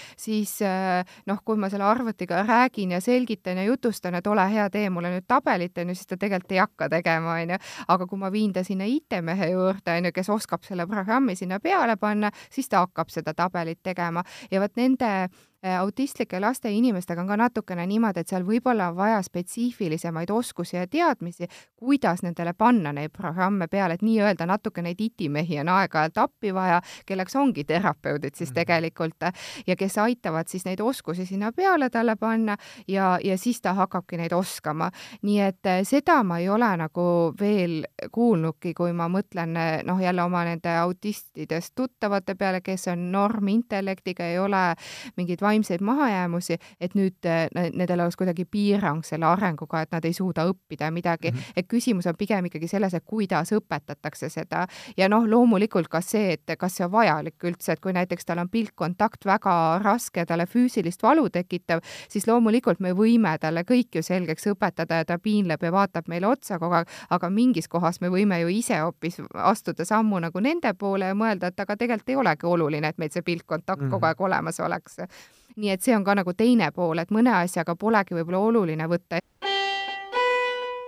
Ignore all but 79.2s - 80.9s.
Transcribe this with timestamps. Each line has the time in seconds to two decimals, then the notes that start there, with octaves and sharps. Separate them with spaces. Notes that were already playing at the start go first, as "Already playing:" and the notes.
79.43 G4
80.13 B4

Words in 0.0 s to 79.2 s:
siis äh, noh, kui ma selle arvutiga räägin ja selgitan ja jutustan, et ole hea, tee mulle nüüd tabelit, on ju, siis ta tegelikult ei hakka tegema, on ju. aga kui ma viin ta sinna IT-mehe juurde, on ju, kes oskab selle programmi sinna peale panna, siis ta hakkab seda tabelit tegema. Ja vot nende autistlike laste ja inimestega on ka natukene niimoodi, et seal võib-olla on vaja spetsiifilisemaid oskusi ja teadmisi, kuidas nendele panna neid programme peale, et nii-öelda natuke neid itimehi on aeg-ajalt appi vaja, kelleks ongi terapeudid siis mhm. tegelikult ja kes aitavad siis neid oskusi sinna peale talle panna ja, ja siis ta hakkabki neid oskama. nii et äh, seda ma ei ole nagu veel kuulnudki, kui ma mõtlen noh, jälle oma nende autistidest tuttavate peale, kes on normintellektiga, ei ole mingid vaimseid mahajäämusi, et nüüd äh, nendel oleks kuidagi piirang selle arenguga, et nad ei suuda õppida midagi mm. -hmm. et küsimus on pigem ikkagi selles, et kuidas õpetatakse seda ja noh, loomulikult ka see, et kas see on vajalik üldse, et kui näiteks tal on pilkkontakt väga raske, talle füüsilist valu tekitav, siis loomulikult me võime talle kõik ju selgeks õpetada ja ta piinleb ja vaatab meile otsa kogu aeg, aga mingis kohas me võime ju ise hoopis astuda sammu nagu nende poole ja mõelda, et aga tegelikult ei olegi oluline, et meil see pilkkontakt kogu aeg olemas oleks nii et see on ka nagu teine pool, et mõne asjaga polegi võib-olla oluline võtta